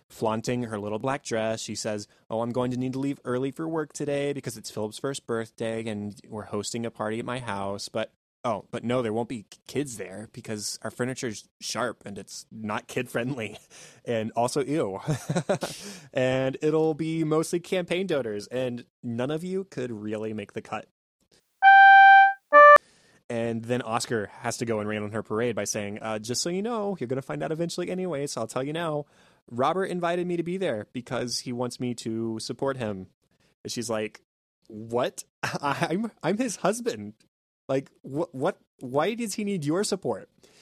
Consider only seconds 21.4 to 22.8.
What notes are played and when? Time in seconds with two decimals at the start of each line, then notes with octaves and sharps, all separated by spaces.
21.64 G5
22.53 D5